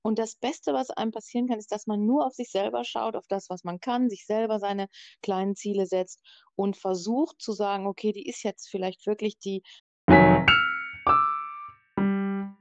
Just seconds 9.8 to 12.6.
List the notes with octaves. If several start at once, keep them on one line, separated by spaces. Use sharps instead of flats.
F1 D#3 F#3 G#5 B6
E6 F6 C#7 E7 F7
D6 E6
G3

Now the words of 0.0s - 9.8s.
Und das Beste, was einem passieren kann, ist, dass man nur auf sich selber schaut, auf das, was man kann, sich selber seine kleinen Ziele setzt und versucht zu sagen, okay, die ist jetzt vielleicht wirklich die